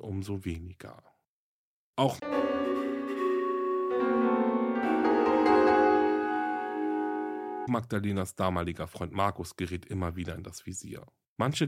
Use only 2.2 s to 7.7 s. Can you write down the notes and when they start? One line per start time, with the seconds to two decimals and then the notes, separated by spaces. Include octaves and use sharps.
2.22 D4
2.32 B3 C#4 G4
2.64 F#4
2.74 G4
3.07 G4
3.16 F#4
3.91 B3
4.00 A#3 C4
4.21 A3 B3
4.75 G4
4.83 D#4 E4 F#4
5.04 G#4 A#4
5.25 A#4 C5
5.46 F#4 G#4
5.67 F#4 G#4